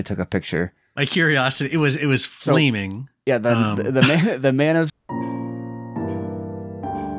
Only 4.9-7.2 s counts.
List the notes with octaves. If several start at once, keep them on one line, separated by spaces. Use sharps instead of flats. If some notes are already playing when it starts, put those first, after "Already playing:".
A#2 F3 C#4 A#5
G2 E3 A#3 A5
D2 D3 G3 G5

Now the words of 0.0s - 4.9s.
took a picture. My curiosity. It was it was flaming. So, yeah, the um, the, the man, the Man of